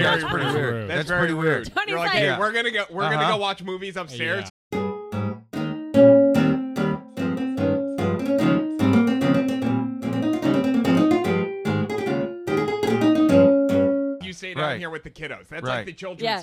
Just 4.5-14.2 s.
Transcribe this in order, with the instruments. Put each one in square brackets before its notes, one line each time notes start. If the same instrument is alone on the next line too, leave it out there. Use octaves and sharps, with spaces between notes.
[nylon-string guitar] G2 G3 G#4
G#2 G3
D#2 D#3 G#3 D#4
A#2 G3 C#4
D#2 D#3 G3 C4
D#2 D#3 G3
G2 F3 G#3 C4
C4
G2 D#3 G#3 C#4
G2 F3 G#3 F4
C4
C#4
D#2 C#3 F3 G#3 D#4
G#2 G3 C4
A#3
C4
D#2 C#3 F3 G#3 C4
C4
C4
A#2 G3 C4
A#2 F3 G#3 C4
C4
D#4
F4
D#2 C#3 G3 D#4
C4
C4
A#3
G#2 F3 G#3 C4
D#4
F4
G2 F3 G#3 G4
G#2 D#3 G#3
G#4
G4
D#2 C#3 G#3 F4
D#2 D#3 G#3 G4
G#4
G#4
G#4
A#2 G#3 G4
D#4
D#4
G2 F3 G#3 C#4
G2 G3 C#4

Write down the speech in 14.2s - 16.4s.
Yeah. You stay down Right. here with the kiddos. That's Right. like the children's Yeah.